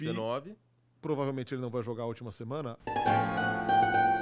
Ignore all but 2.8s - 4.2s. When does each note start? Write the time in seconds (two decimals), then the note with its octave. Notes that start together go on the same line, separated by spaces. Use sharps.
2.87 A5
2.96 G#5
3.05 A2 F3 A#3 C#4 G5
3.37 F#5
3.69 G5
3.82 F#5
3.94 G5